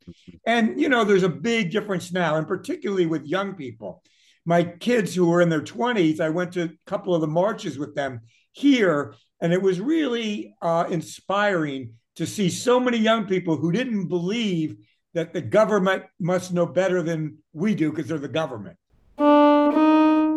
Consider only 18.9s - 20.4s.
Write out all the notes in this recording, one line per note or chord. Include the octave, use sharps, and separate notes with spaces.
D4
D#4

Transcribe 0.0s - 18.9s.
Mm-hmm. And, you know, there's a big difference now, and particularly with young people. My kids who were in their 20s, I went to a couple of the marches with them here, and it was really uh, inspiring to see so many young people who didn't believe that the government must know better than we do because they're the government.